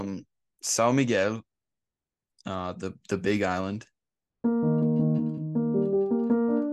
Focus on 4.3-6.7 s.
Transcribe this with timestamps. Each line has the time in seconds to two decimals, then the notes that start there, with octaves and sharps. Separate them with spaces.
4.44 A#3
4.63 D#3
4.81 A#3
4.99 D#3
5.18 D#3
5.37 D#3
5.55 A#3
5.74 G3
5.93 G4
6.10 A#3
6.30 A#3
6.48 D4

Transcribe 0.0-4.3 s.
Um, São Miguel, uh, the the Big Island,